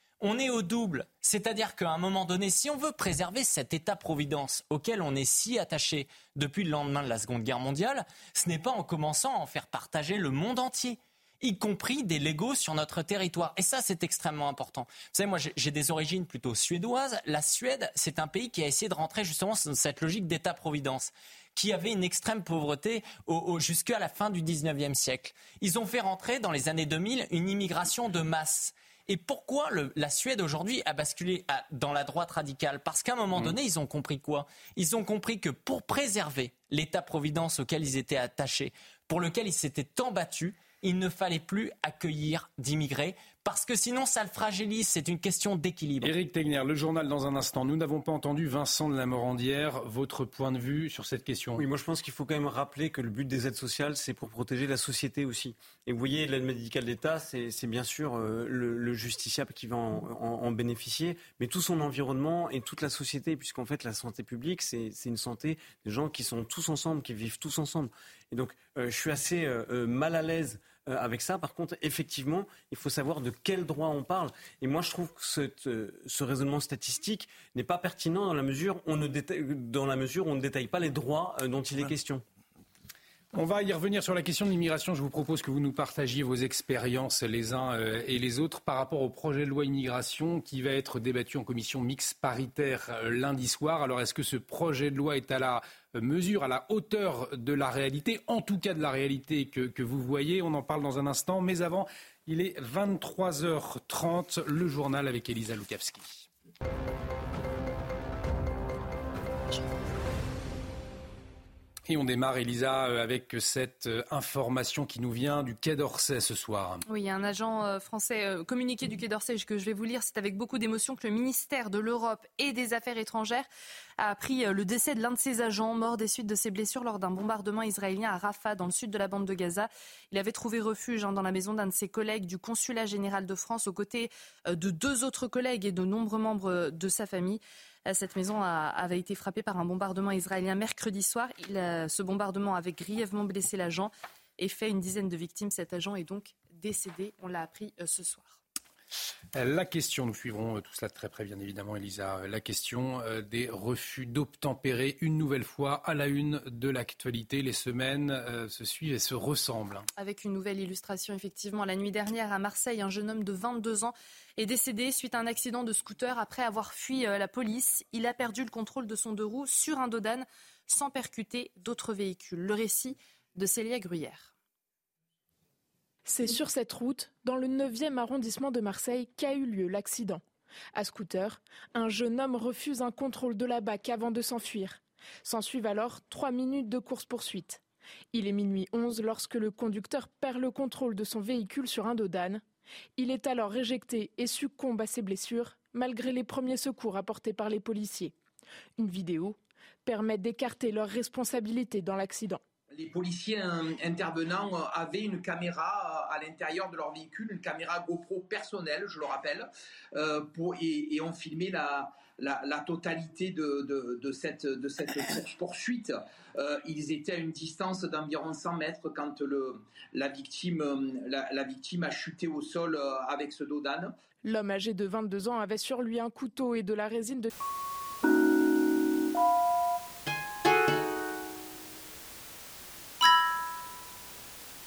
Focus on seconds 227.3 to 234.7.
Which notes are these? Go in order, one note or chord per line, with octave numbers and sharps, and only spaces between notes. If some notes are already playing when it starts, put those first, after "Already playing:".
C#6
A#3 C#4 D#4 F#4 A#5 F#6
F5 B5
G#5 C6
F#4 G#4 A4 G#5
D#4 F#4
B5 E6 G#6 A#6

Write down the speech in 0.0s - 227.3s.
on est au double. C'est-à-dire qu'à un moment donné, si on veut préserver cet État-providence auquel on est si attaché depuis le lendemain de la Seconde Guerre mondiale, ce n'est pas en commençant à en faire partager le monde entier y compris des légaux sur notre territoire. Et ça, c'est extrêmement important. Vous savez, moi, j'ai des origines plutôt suédoises. La Suède, c'est un pays qui a essayé de rentrer justement dans cette logique d'État-providence qui avait une extrême pauvreté jusqu'à la fin du 19e siècle. Ils ont fait rentrer dans les années 2000 une immigration de masse. Et pourquoi la Suède aujourd'hui a basculé dans la droite radicale? Parce qu'à un moment mmh. donné, ils ont compris quoi? Ils ont compris que pour préserver l'État-providence auquel ils étaient attachés, pour lequel ils s'étaient tant battus, il ne fallait plus accueillir d'immigrés parce que sinon ça le fragilise. C'est une question d'équilibre. Éric Tegner, le journal dans un instant. Nous n'avons pas entendu Vincent de la Morandière. Votre point de vue sur cette question Oui, moi je pense qu'il faut quand même rappeler que le but des aides sociales, c'est pour protéger la société aussi. Et vous voyez, l'aide médicale d'État, c'est bien sûr euh, le, justiciable qui va en, bénéficier, mais tout son environnement et toute la société, puisqu'en fait la santé publique, c'est une santé des gens qui sont tous ensemble, qui vivent tous ensemble. Et donc, euh, je suis assez euh, mal à l'aise euh, avec ça. Par contre, effectivement, il faut savoir de quel droit on parle. Et moi, je trouve que euh, ce raisonnement statistique n'est pas pertinent dans la mesure où on ne détaille, dans la mesure où on ne détaille pas les droits euh, dont il est question. On va y revenir sur la question de l'immigration. Je vous propose que vous nous partagiez vos expériences les uns et les autres par rapport au projet de loi immigration qui va être débattu en commission mixte paritaire lundi soir. Alors est-ce que ce projet de loi est à la mesure, à la hauteur de la réalité, en tout cas de la réalité que, vous voyez? On en parle dans un instant. Mais avant, il est 23h30, le journal avec Elisa Lukavski. Et on démarre, Elisa, euh, avec cette euh, information qui nous vient du Quai d'Orsay ce soir. Oui, un agent euh, français communiqué du Quai d'Orsay que je vais vous lire. C'est avec beaucoup d'émotion que le ministère de l'Europe et des Affaires étrangères a appris le décès de l'un de ses agents, mort des suites de ses blessures lors d'un bombardement israélien à Rafah, dans le sud de la bande de Gaza. Il avait trouvé refuge hein, dans la maison d'un de ses collègues du consulat général de France, aux côtés de deux autres collègues et de nombreux membres de sa famille. Cette maison avait été frappée par un bombardement israélien mercredi soir. ce bombardement avait grièvement blessé l'agent et fait une dizaine de victimes. Cet agent est donc décédé. On l'a appris euh, ce soir. La question, nous suivrons euh, tout cela très près, bien évidemment, Elisa. Euh, la question euh, des refus d'obtempérer, une nouvelle fois, à la une de l'actualité. Les semaines se suivent et se ressemblent. Avec une nouvelle illustration, effectivement. La nuit dernière, à Marseille, un jeune homme de 22 ans est décédé suite à un accident de scooter après avoir fui la police. Il a perdu le contrôle de son deux roues sur un dodane sans percuter d'autres véhicules. Le récit de Célia Gruyère. C'est sur cette route, dans le 9e arrondissement de Marseille, qu'a eu lieu l'accident. À scooter, un jeune homme refuse un contrôle de la BAC avant de s'enfuir. S'ensuivent alors trois minutes de course-poursuite. Il est minuit 11 lorsque le conducteur perd le contrôle de son véhicule sur un dos d'âne. Il est alors éjecté et succombe à ses blessures, malgré les premiers secours apportés par les policiers. Une vidéo permet d'écarter leur responsabilité dans l'accident les policiers intervenants euh, avaient une caméra euh, à l'intérieur de leur véhicule, une caméra GoPro personnelle, je le rappelle, euh, et, ont filmé la, totalité de, cette, poursuite. ils étaient à une distance d'environ 100 mètres quand la, victime a chuté au sol avec ce dos d'âne. L'homme âgé de 22 ans avait sur lui un couteau et de la résine de